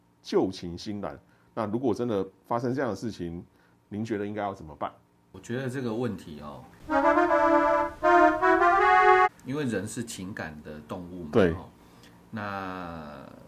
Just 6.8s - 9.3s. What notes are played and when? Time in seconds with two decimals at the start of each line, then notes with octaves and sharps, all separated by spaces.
6.90 C#4 D#4
7.02 D4 E4
7.15 D#4 F4
7.28 D4 E4
8.03 D#4 F4
8.41 E4 F#4
8.59 F4 G4
8.71 G4
8.79 F#4 G#4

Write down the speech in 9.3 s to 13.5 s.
因为人是情感的动物嘛，对，那